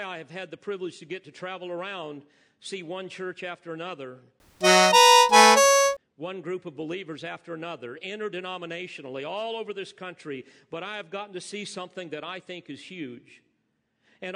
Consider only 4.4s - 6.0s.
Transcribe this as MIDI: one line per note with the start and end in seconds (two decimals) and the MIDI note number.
4.63 4.88 54
4.63 4.88 66
4.63 4.88 75
4.93 5.23 71
4.93 5.23 82
5.32 5.53 57
5.32 5.53 71
5.32 5.53 80
5.56 5.90 73